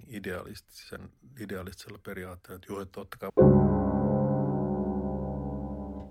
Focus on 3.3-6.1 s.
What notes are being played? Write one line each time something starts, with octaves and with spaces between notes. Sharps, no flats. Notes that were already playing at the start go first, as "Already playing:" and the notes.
C#2 G2 F#4 C5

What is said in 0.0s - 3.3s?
idealistisen, idealistisella periaatteella, että joo, että ottakaa